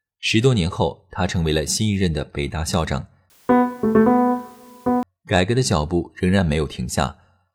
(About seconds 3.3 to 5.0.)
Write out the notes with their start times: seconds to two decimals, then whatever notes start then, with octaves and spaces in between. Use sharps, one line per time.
3.49 B3
3.83 A3
3.95 A3
4.06 B3
4.86 B3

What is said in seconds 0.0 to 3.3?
十多年后，他成为了新一任的北大校长。